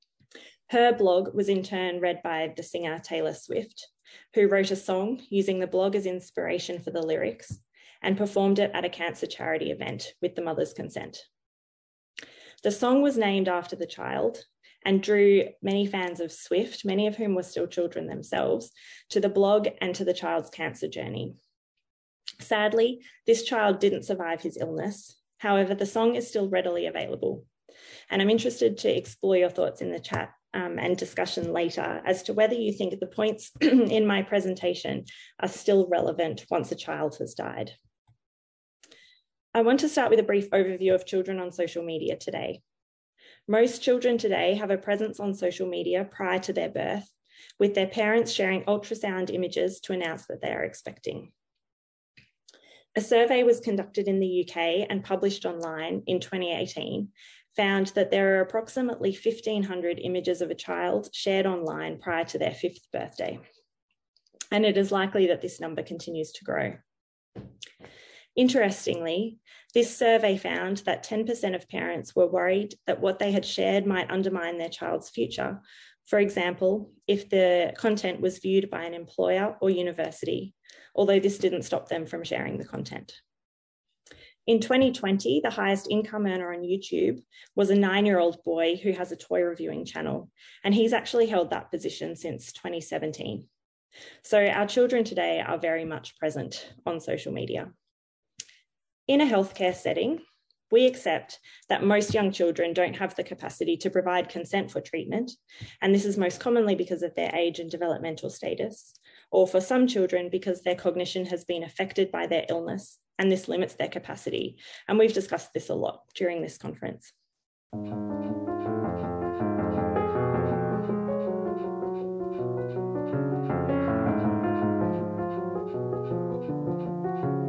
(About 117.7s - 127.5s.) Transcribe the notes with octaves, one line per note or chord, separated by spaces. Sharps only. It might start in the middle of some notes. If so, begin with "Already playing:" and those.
G#2
G#2
D4
G#2
F4
A2
F2
F2
F4
G#2
F2
F2
G#4
B2
F2
F2
G#3
G#3
C#5
F#3
F4
F#3
F#3
F#3
F4
B2
B4
F#3
D4
C#3
F#4
F2
C#4
A2
G#2
G#2
F4
G#2
F3
F3
F4
F#3
G#4
B2
G#4
F3
B3
D3
F3
F3
F#4
C#3